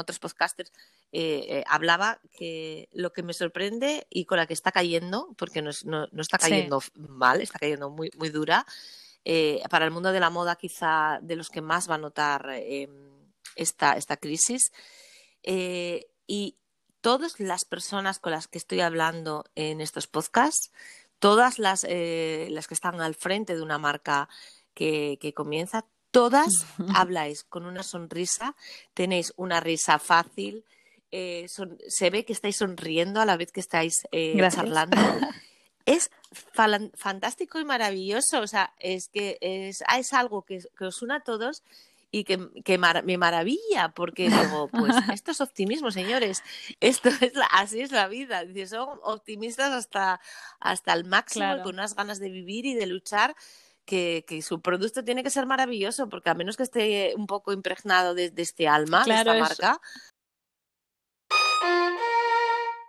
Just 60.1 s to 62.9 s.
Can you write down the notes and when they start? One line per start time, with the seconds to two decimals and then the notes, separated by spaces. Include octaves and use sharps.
61.31 D#6
61.62 F4
61.99 A#4